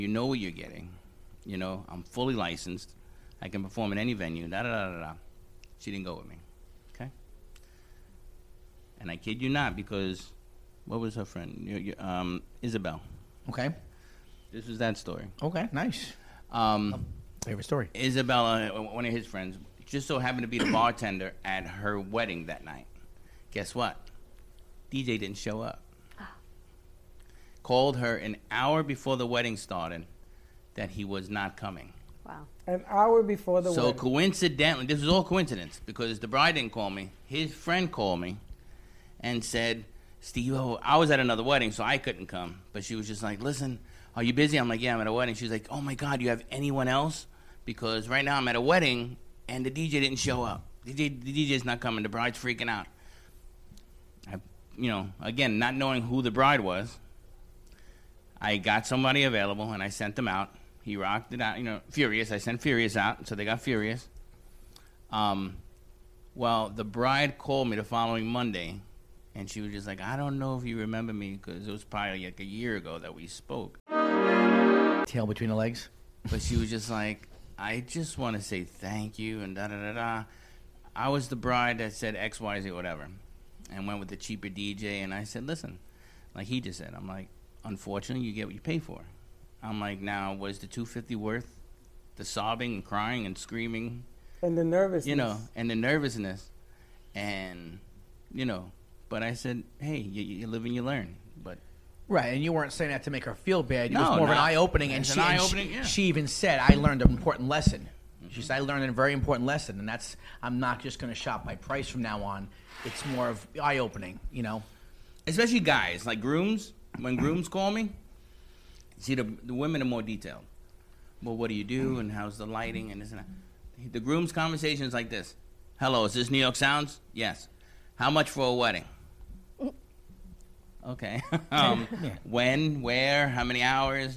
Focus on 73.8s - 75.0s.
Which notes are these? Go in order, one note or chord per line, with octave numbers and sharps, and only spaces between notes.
G3 A#3 C#4 D#4
F4
D#4 G4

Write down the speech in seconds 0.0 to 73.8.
You know what you're getting. You know, I'm fully licensed. I can perform in any venue. Da da da da da. She didn't go with me. Okay. And I kid you not, because what was her friend? You- you- Um, Isabel. Okay. This is that story. Okay, nice. Um, favorite story. Isabella, uh, one of his friends, just so happened to be the bartender at her wedding that night. Guess what? DJ didn't show up. Called her an hour before the wedding started that he was not coming. Wow. An hour before the so wedding. coincidentally, this was all coincidence because the bride didn't call me. His friend called me and said, Steve, oh, I was at another wedding, so I couldn't come. But she was just like, listen, are you busy? I'm like, yeah, I'm at a wedding. She's like, oh my God, you have anyone else? Because right now I'm at a wedding and the DJ didn't show up. The, DJ, the DJ's not coming. The bride's freaking out. I, you know, again, not knowing who the bride was, I got somebody available and I sent them out. He rocked it out, you know, Furious. I sent Furious out, so they got Furious. Um, well, the bride called me the following Monday, and she was just like, I don't know if you remember me because it was probably like a year ago that we spoke.